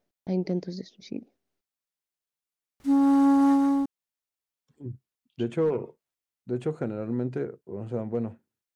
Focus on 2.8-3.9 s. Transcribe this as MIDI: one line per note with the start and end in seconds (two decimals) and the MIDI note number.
2.86 3.83 61